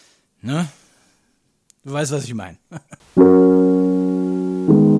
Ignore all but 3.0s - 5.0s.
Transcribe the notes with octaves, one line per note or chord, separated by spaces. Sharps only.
F#3 C#4 F#4 A#4
D#3 G#3 B3